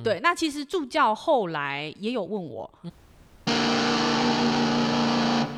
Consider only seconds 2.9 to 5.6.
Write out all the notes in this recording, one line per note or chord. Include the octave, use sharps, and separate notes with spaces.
D3 A#3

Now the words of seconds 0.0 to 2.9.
对，那其实助教后来也有问我，